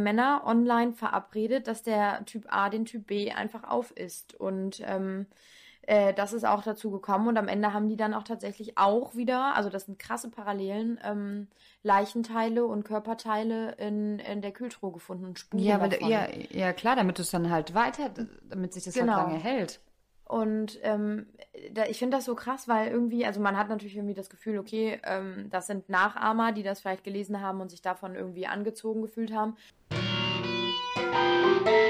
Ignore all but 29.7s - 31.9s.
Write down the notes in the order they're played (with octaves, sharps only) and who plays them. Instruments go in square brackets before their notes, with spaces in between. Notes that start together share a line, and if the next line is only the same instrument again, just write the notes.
[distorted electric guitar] D#2 A#4 [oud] A#2 F#3
[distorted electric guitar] B4
[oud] F3 B3
[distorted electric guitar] C3 D#3 [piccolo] G5 [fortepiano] A#5 B5
[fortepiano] F#3 G4 C6
[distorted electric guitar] A#3 C4 [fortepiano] A4 A#5 [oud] E5 [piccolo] B6